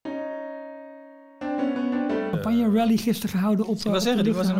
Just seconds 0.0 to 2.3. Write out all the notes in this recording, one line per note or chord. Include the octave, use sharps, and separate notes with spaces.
C#4 D#4
C4 D4
B3 C#4
B3 C#4
C4 D4
G3 A3